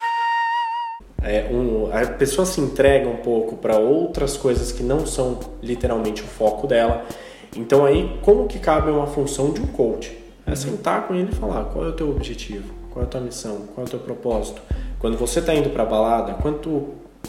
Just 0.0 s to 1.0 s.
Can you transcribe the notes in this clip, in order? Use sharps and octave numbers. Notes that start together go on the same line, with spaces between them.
A#5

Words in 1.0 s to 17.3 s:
É, um, a pessoa se entrega um pouco para outras coisas que não são literalmente o foco dela. Então aí, como que cabe uma função de um coach? É sentar com ele e falar qual é o teu objetivo, qual é a tua missão, qual é o teu propósito. Quando você está indo para a balada, quanto,